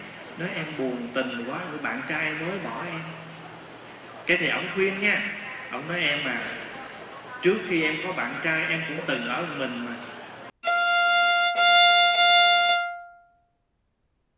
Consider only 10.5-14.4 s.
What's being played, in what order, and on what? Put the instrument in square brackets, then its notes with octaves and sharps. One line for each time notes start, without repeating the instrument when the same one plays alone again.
[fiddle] F5
F5
F5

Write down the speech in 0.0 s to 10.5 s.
Nói, em buồn tình quá của bạn trai mới bỏ em cái thì ông khuyên nha. Ông nói em mà trước khi em có bạn trai, em cũng từng ở mình mà.